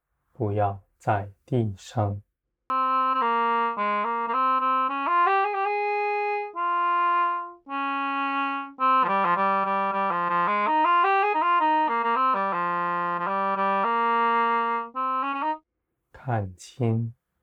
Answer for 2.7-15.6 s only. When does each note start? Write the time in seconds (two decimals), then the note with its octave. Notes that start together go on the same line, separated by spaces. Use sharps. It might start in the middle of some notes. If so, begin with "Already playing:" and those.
Already playing: C4
3.14 C4
3.22 A#3
3.77 G#3
4.04 A#3
4.28 A#3
4.33 C4
4.60 C4
4.89 C#4
5.07 F4
5.26 G4
5.45 G#4
5.54 G4
5.66 G#4
6.56 F4
7.69 C#4
8.80 C4
9.04 F3
9.08 G3
9.25 F3
9.36 G3
9.65 G3
9.93 G3
10.11 F3
10.29 F3
10.47 G#3
10.67 D#4
10.85 F4
11.04 G4
11.23 G#4
11.35 D#4
11.42 F4
11.60 D#4
11.89 A#3
12.04 A#3
12.16 C4
12.34 G3
12.53 F3
13.19 F3
13.27 G3
13.56 G3
13.84 A#3
14.95 C4
15.23 C#4
15.34 C#4
15.43 D#4